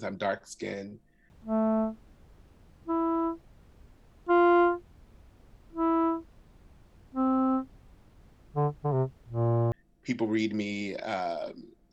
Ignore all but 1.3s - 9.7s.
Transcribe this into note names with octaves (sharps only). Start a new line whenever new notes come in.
A3
E4
F4
E4
C4
D3
D3
C3
A#2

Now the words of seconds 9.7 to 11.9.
People read me um,